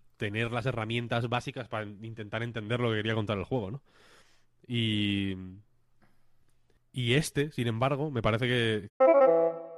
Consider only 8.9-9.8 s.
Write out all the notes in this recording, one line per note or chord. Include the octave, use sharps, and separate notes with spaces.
C4
E4
C#4
C4
E3